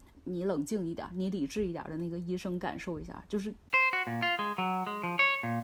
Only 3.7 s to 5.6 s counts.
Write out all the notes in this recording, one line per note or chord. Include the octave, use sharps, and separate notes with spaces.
C5
F#4
A#2
F4
G#3
F#3
G#3
F3
C#5
A#2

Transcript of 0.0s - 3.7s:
你冷静一点，你理智一点的那个医生感受一下，就是